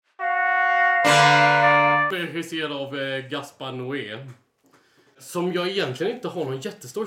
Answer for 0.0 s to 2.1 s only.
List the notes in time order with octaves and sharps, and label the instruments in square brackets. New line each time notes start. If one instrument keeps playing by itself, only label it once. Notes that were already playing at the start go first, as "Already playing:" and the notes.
[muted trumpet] F#4 [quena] F5
[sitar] D3 A#3 D4 [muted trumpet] B4
[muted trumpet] D5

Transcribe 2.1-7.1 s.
regisserad av eh, Gaspar Noé. Som jag egentligen inte har någon jättestor